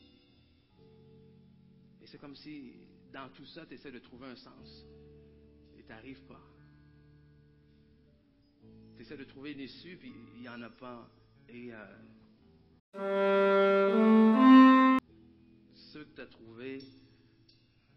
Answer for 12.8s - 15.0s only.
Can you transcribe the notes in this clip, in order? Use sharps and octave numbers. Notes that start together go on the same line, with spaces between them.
G3
A3
C4